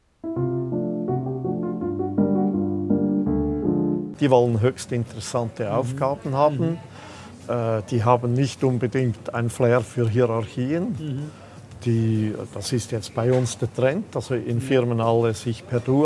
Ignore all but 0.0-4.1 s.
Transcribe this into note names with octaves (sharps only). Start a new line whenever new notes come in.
E4
C3 F4
F3 A3 D4
C3 F#4
G4
F3 A3 D4 F#4
F4
G2 F4
F#4
D3 G3 A#3 D4 A#4
F#4
G2 F4
D3 G3 A#3 D4
D2
D3 F3 G#3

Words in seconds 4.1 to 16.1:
die wollen höchst interessante mhm. Aufgaben haben, mhm. äh, die haben nicht unbedingt ein Flair für Hierarchien. Die, das ist jetzt bei uns der Trend, also in Firmen alle sich per Du